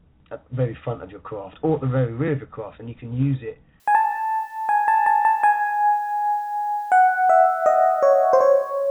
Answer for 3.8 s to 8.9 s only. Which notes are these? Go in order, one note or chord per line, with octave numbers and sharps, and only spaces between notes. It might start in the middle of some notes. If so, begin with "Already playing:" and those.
G#5
A5
G#5
A5
A5
A5
G#5
F#5
E5
D#5
C#5
C5
C#5